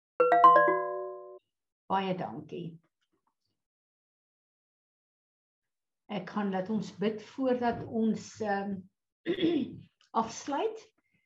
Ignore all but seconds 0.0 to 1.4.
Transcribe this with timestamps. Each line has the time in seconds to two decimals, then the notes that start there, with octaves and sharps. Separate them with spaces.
0.20 B4
0.32 F5
0.44 C6
0.56 D5
0.68 F#4